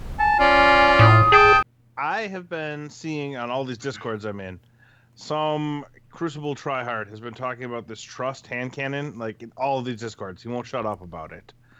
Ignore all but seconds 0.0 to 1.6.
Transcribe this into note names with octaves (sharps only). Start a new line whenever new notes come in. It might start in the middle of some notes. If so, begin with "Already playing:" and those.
G#5 A5
C#4 F4 D5
A2 D#6
G#4 G5 A5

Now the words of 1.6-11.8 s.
I have been seeing on all these discords I'm in, some Crucible tryhard has been talking about this trust hand cannon, like in all of these discords. He won't shut up about it.